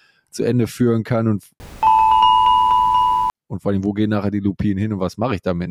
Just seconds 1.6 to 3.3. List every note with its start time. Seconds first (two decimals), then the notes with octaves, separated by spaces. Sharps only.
1.83 A5
1.87 B5
1.99 A5
2.11 B5
2.22 B5
2.46 B5
2.71 B5
2.94 B5